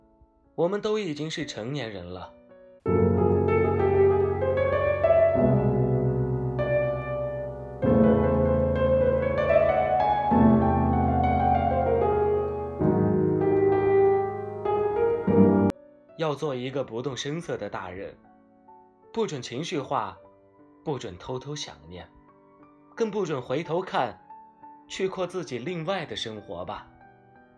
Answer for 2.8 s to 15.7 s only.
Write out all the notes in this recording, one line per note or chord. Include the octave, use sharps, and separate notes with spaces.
F#2 C#3 F3 A#3 A4
G#4
A4
G#4
G4
G4
G#4
C5
C#5
D5
E5
C2 B2 G#3 B3
D5
E2 C#3 E3 A3 C5
B4
C5
C5
C5
B4
C5
C#5
D5
E5
D#5
F#5
G#5
E2 C3 E3 A3 A5
G5
F#5
F5
F#5
G5
F5
C5
A#4
G#4
G#2 D#3 F#3
G4
G4
G#4
A#4
G2 E3 G3 A#3 A#4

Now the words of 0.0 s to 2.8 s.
我们都已经是成年人了，